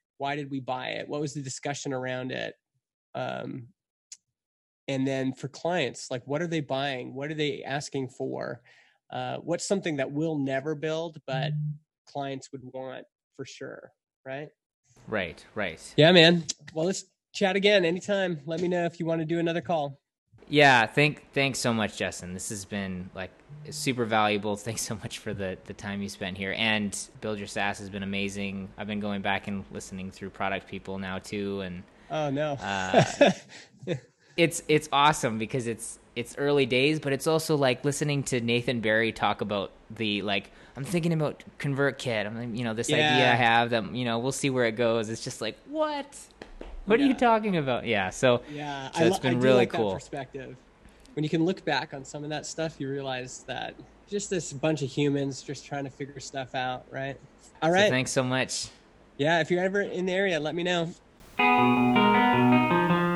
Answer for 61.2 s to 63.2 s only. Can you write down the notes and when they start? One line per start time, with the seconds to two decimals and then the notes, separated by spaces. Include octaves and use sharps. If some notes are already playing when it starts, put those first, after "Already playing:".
61.39 B3 G#4
61.58 B2
61.77 B2
61.96 G#3 A#4
62.14 B3
62.33 B2
62.52 D#4
62.71 F3
62.90 F3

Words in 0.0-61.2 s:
Why did we buy it? What was the discussion around it? Um, and then for clients like what are they buying? What are they asking for? Uh, what's something that we'll never build but clients would want for sure right? Right right. Yeah man. Well let's chat again anytime. Let me know if you want to do another call. Yeah thank thanks so much justin. This has been like super valuable. Thanks so much for the the time you spent here. And build your saas has been amazing. I've been going back and listening through product people now too and oh no. uh, it's it's awesome because it's it's early days, but it's also like listening to Nathan Barry talk about the like I'm thinking about ConvertKit. I'm you know, this yeah. idea I have that you know we'll see where it goes. It's just like what? What yeah. are you talking about? Yeah, so yeah, so it's been really like cool. perspective. When you can look back on some of that stuff, you realize that just this bunch of humans just trying to figure stuff out, right? All right. So thanks so much. Yeah, if you're ever in the area, let me know.